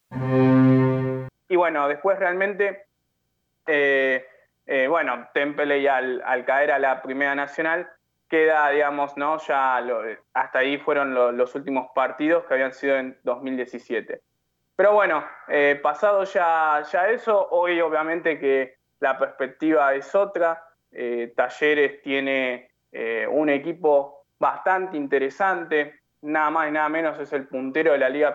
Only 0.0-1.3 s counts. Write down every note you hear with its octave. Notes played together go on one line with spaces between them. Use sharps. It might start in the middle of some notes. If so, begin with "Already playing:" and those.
C3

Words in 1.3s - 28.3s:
Y bueno, después realmente eh, eh, bueno, Temple al, al caer a la Primera Nacional queda, digamos, ¿no? Ya hasta ahí fueron los últimos partidos que habían sido en 2017. Pero bueno, eh, pasado ya, ya eso, hoy obviamente que la perspectiva es otra. Talleres tiene un equipo bastante interesante, nada más y nada menos es el puntero de la liga